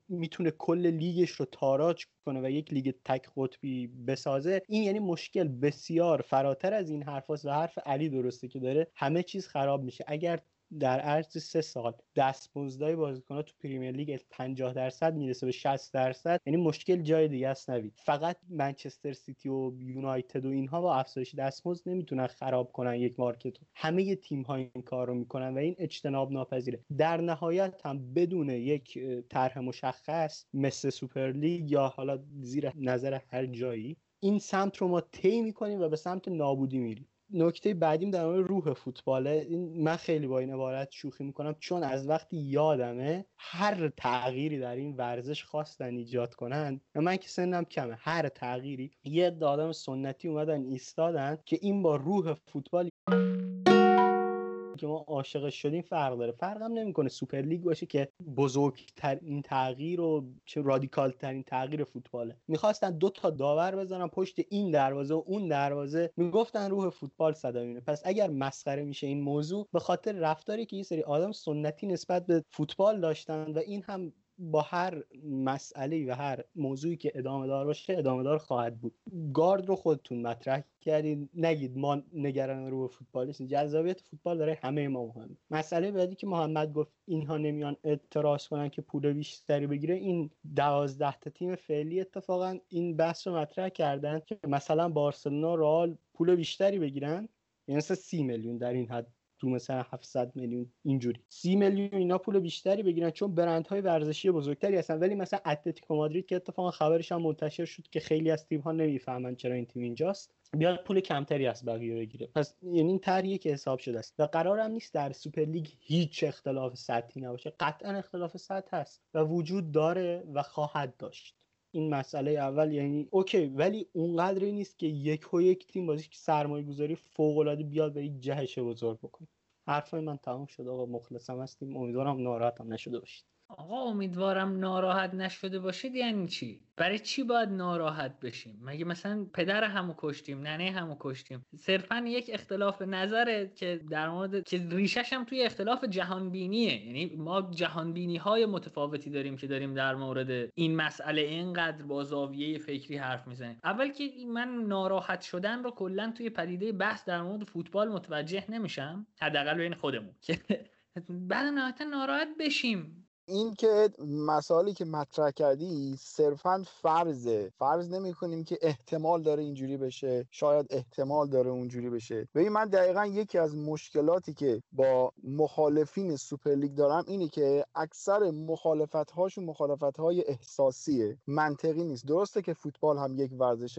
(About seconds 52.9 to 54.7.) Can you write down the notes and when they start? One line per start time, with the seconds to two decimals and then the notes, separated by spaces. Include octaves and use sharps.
53.07 F#3 A#4
53.66 G#3 F#4 A#4
53.98 B5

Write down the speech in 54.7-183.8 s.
که ما عاشق شدیم فرق داره. فرقم نمی‌کنه سوپر لیگ باشه که بزرگترین تغییر و چه رادیکال ترین تغییر فوتباله. می‌خواستن دو تا داور بزنن پشت این دروازه و اون دروازه. می‌گفتن روح فوتبال صدا پس اگر مسخره این موضوع به خاطر رفتاری که یه سری آدم سنتی نسبت به فوتبال داشتن و این هم با هر مسئله و هر موضوعی که ادامه دار باشه ادامه دار خواهد بود. گارد رو خودتون مطرح کردید نگید ما نگران رو فوتبال نیستیم. جذابیت فوتبال داره همه ما مهم مسئله بعدی که محمد گفت اینها نمیان اعتراض کنن که پول بیشتری بگیره. این دوازده تا تیم فعلی اتفاقا این بحث رو مطرح کردن که مثلا بارسلونا رال پول بیشتری بگیرن. یعنی مثلا سی میلیون در این حد تو مثلا 700 میلیون اینجوری. 30 میلیون اینا پول بیشتری بگیرن چون برندهای ورزشی بزرگتری هستن. ولی مثلا اتلتیکو مادرید که اتفاقا خبرش هم منتشر شد که خیلی از تیم ها نمی‌فهمن چرا این تیم اینجاست. بیاد پول کمتری از بقیه بگیره. پس یعنی این طرحیه که حساب شده است. و قرارم نیست در سوپر لیگ هیچ اختلاف سطحی نباشه. قطعا اختلاف سطح هست و وجود داره و خواهد داشت. این مسئله اول یعنی okay ولی اونقدری نیست که یک و یک تیم بازی که سرمایه گذاری فوق العاده بیاد به یک جهش بزرگ بکنه. حرفای من تمام شد آقا مخلصم هستیم. امیدوارم ناراحتم نشده باشید. آقا امیدوارم ناراحت نشده باشید. یعنی چی؟ برای چی باید ناراحت بشیم؟ مگه مثلا پدر همو کشتیم ننه همو کشتیم؟ صرفا یک اختلاف نظره که در مورد که ریشش هم توی اختلاف جهان بینیه یعنی ما جهان بینی های متفاوتی داریم که داریم در مورد این مسئله اینقدر با زاویه فکری حرف می‌زنیم. اول که من ناراحت شدن رو کلا توی پدیده بحث در مورد فوتبال متوجه نمیشم. حداقل بین خودمون. بعد نهایتا ناراحت بشیم. این که مسائلی که مطرح کردی صرفا فرضه. فرض نمی کنیم که احتمال داره اینجوری بشه. شاید احتمال داره اونجوری بشه. ببین من دقیقا یکی از مشکلاتی که با مخالفین سوپرلیگ دارم اینه که اکثر مخالفت هاشون مخالفت های احساسیه. منطقی نیست. درسته که فوتبال هم یک ورزش